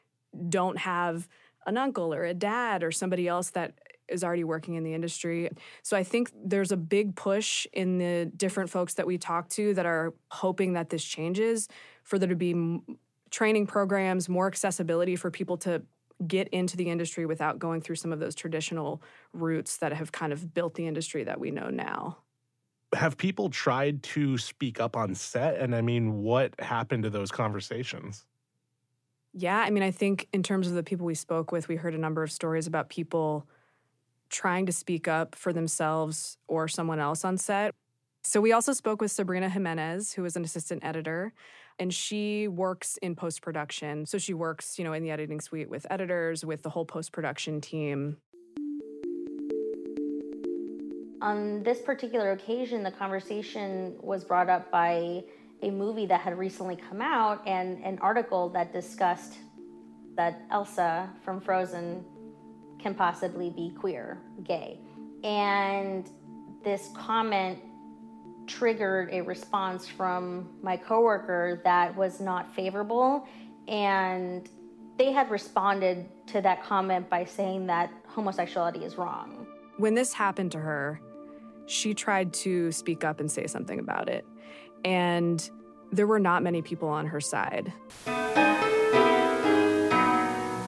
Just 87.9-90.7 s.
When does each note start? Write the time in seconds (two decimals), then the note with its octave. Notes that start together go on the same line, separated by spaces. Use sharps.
88.06 A3 B3
88.35 G#3 D#4 C5 D5 G#5
88.62 A4
88.92 B3 C4 E4 G4 A4 A#4
89.43 G#2 D#4 G#4
89.90 A#2 F#3 B3 D#4